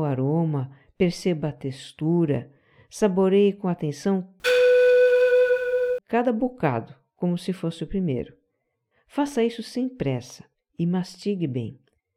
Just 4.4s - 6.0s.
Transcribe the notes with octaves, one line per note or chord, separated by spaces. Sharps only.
B4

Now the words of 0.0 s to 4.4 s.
o aroma, perceba a textura, saboreie com atenção